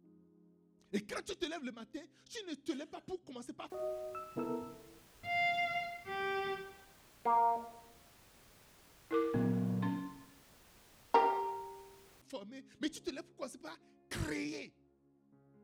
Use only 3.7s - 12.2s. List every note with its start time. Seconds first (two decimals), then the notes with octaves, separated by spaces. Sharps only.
3.72 F#4 D#5
4.15 E6
4.36 C#3 B3 E4 A4 A#4 E6
5.26 F5
6.07 G4
7.25 A#3
9.11 E4 A#4 D6
9.34 A#2 C#3 F#3 B3
9.82 C#4 C6
11.14 G4 A#4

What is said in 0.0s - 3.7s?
Et quand tu te lèves le matin, tu ne te lèves pas pour commencer par